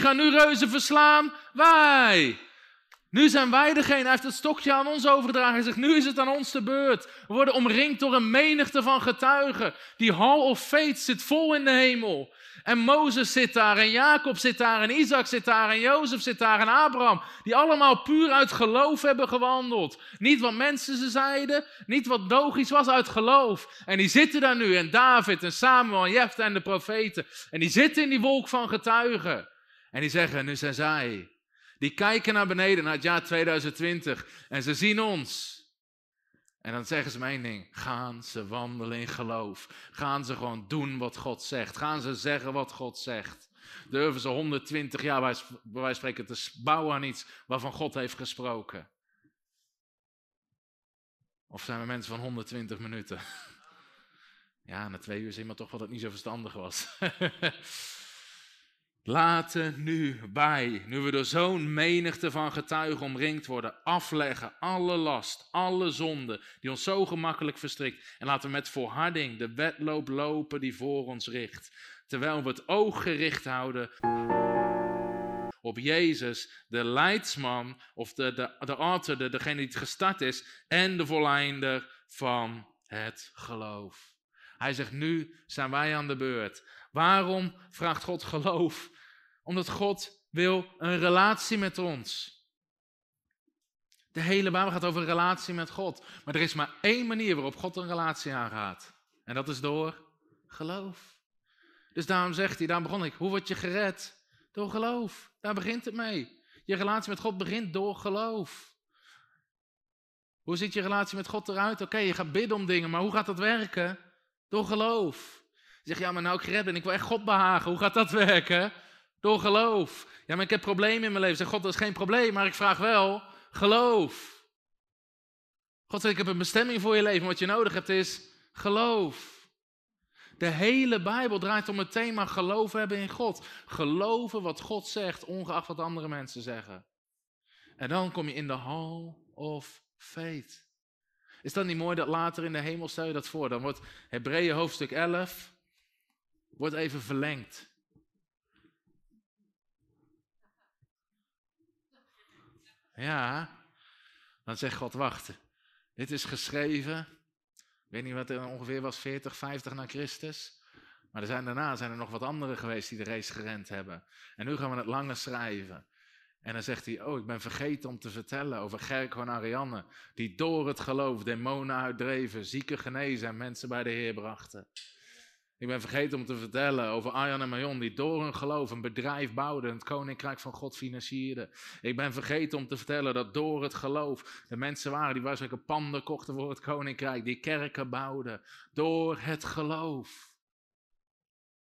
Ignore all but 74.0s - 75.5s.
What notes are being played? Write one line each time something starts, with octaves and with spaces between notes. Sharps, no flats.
A#2 G#5
F#3 A#3 D4 A5
A#2 G#5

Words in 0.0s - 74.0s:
gaan nu reuzen verslaan? Wij. Nu zijn wij degene, hij heeft het stokje aan ons overgedragen. Hij zegt, nu is het aan ons de beurt. We worden omringd door een menigte van getuigen. Die hall of faith zit vol in de hemel. En Mozes zit daar, en Jacob zit daar, en Isaac zit daar, en Jozef zit daar, en Abraham. Die allemaal puur uit geloof hebben gewandeld. Niet wat mensen ze zeiden, niet wat logisch was, uit geloof. En die zitten daar nu, en David, en Samuel, en Jefta en de profeten. En die zitten in die wolk van getuigen. En die zeggen, nu zijn zij die kijken naar beneden, naar het jaar 2020 en ze zien ons. En dan zeggen ze mijn ding, gaan ze wandelen in geloof. Gaan ze gewoon doen wat God zegt. Gaan ze zeggen wat God zegt. Durven ze 120 jaar bij wijze spreken te bouwen aan iets waarvan God heeft gesproken. Of zijn we mensen van 120 minuten? Ja, na twee uur zien we toch wel dat het niet zo verstandig was. Laten nu wij, nu we door zo'n menigte van getuigen omringd worden, afleggen alle last, alle zonde die ons zo gemakkelijk verstrikt. En laten we met volharding de wedloop lopen die voor ons richt. Terwijl we het oog gericht houden